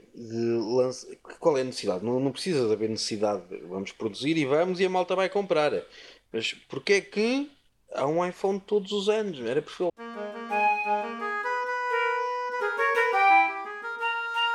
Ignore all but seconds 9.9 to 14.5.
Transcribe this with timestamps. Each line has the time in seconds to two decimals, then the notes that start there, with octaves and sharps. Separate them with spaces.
9.98 A#3
10.15 G#3
10.33 A#3
10.50 G#3 G#5
10.85 G#3
11.02 A#3
11.20 G#4
11.44 B4
11.67 B4
11.90 A#4
12.53 B4
12.60 G#4 A#4
12.78 A#4 C#5
12.95 A#4 B4
13.13 G4 G5
13.30 E4
13.48 G4
13.65 G#4
13.83 A#4
14.00 A#4 A#5
14.35 A#5